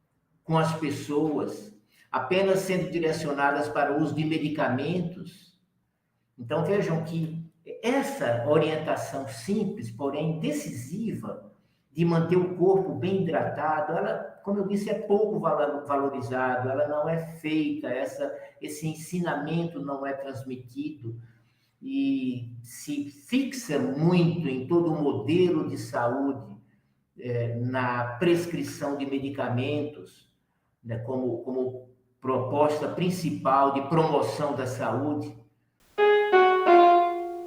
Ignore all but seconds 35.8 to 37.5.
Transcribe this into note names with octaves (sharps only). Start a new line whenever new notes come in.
G#4
F#4
F4